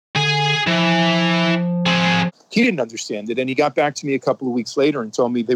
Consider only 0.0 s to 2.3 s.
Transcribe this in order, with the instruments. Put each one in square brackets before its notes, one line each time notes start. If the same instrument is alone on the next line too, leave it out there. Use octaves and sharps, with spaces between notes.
[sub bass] D3 [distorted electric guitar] G#4 G#5
[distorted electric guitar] E3 [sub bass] F3
[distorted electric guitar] C4 G#4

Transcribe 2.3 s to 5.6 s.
he didn't understand it. And he got back to me a couple of weeks later and told me they